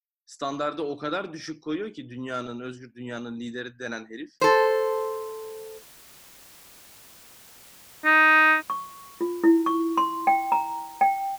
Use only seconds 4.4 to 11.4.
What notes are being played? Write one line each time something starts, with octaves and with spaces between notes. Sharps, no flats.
A4 C5
D#4
C#6
F4
E4
C#6
C6
G5
A#5
G5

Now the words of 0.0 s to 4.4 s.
Standardı o kadar düşük koyuyor ki dünyanın, özgür dünyanın lideri denen herif.